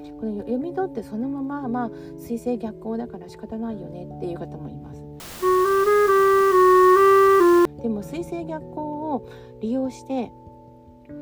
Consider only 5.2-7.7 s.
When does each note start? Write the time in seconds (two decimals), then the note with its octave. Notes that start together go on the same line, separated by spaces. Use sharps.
5.42 F#4
5.65 G4
5.86 G#4
6.08 G4
6.52 F#4
6.96 G4
7.40 F4